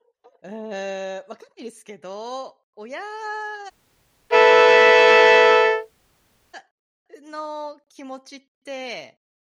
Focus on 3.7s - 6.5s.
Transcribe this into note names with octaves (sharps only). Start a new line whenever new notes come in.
A4 B4 E5